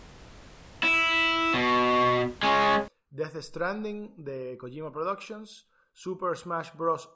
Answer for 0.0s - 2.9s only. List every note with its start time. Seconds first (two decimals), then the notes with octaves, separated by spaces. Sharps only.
0.83 E4
1.54 B2
2.43 G#3 C#4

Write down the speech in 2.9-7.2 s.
Death Stranding, de Kojima Productions, Super Smash Bros.